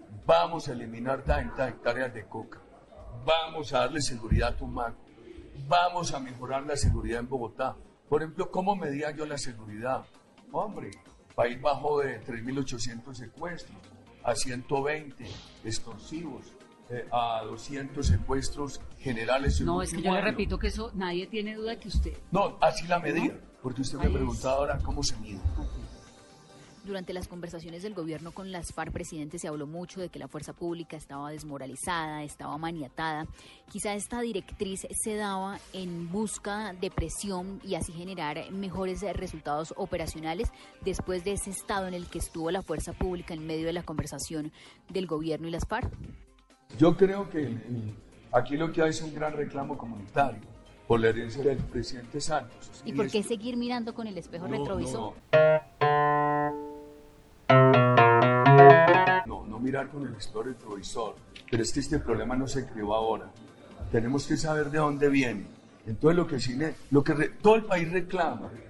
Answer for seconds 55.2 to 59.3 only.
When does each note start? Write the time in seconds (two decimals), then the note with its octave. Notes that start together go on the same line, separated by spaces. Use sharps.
55.33 D#3
55.81 D3
57.50 C3
57.73 B2
57.97 A#2
58.22 B2
58.46 C#3
58.58 F3
58.70 E3
58.87 F3
58.94 F#3
59.07 F#3